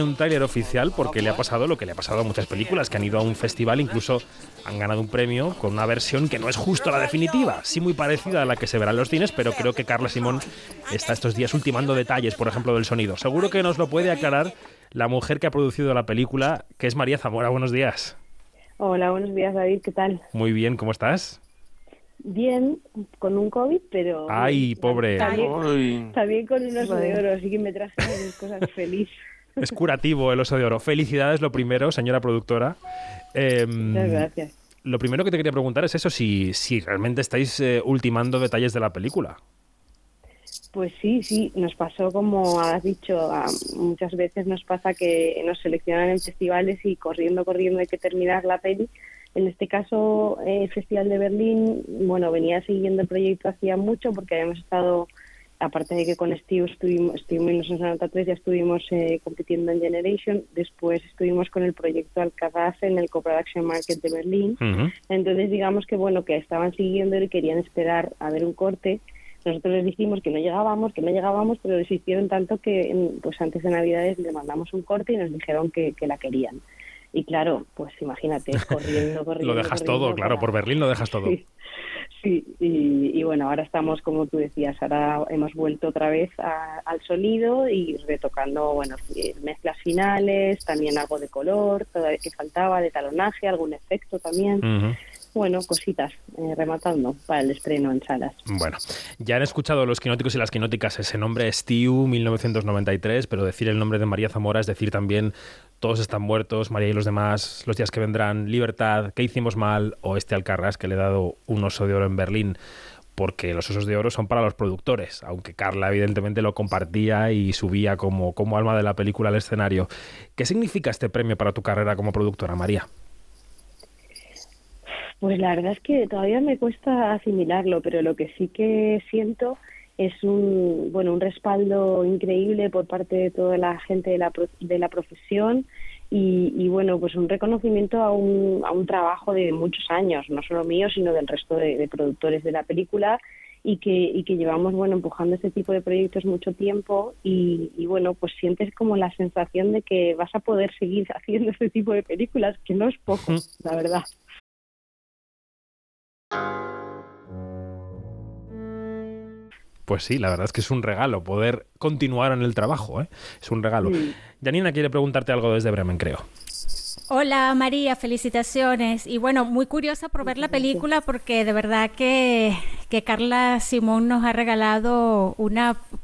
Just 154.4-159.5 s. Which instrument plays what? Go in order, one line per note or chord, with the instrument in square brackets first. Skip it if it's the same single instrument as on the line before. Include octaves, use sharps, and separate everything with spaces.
[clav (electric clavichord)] G1 G2 F4 G#4
[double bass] F#2
A1
A3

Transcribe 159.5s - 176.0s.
pues sí, la verdad es que es un regalo poder continuar en el trabajo, ¿eh? es un regalo. Janina quiere preguntarte algo desde Bremen, creo. Hola María, felicitaciones. Y bueno, muy curiosa por ver la película porque de verdad que, que Carla Simón nos ha regalado una,